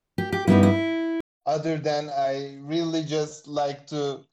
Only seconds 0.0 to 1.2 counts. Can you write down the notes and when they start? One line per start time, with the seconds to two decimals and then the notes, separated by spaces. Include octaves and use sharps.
0.18 G4
0.32 G4
0.47 G2 G3 B3 D#4 E4
0.63 E4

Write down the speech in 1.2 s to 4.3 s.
other than I really just like to